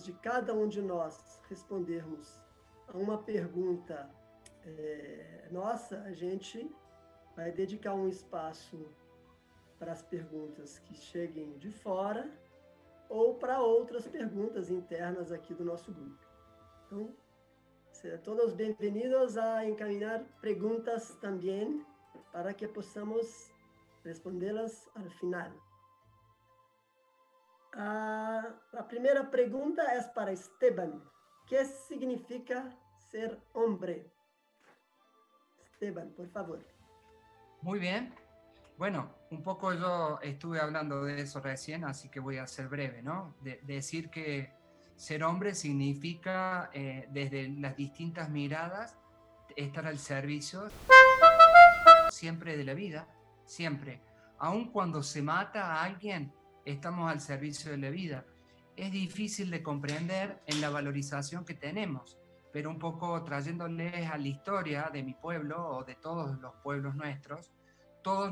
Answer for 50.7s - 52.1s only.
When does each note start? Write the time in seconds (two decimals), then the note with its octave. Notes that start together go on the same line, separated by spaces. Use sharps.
50.91 C5
51.22 E5
51.39 E5
51.54 F5
51.87 E5